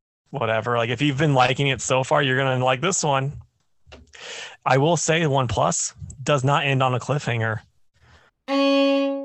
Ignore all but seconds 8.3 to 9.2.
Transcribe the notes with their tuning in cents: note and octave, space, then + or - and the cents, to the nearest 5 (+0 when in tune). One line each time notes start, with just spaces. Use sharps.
C#4 -5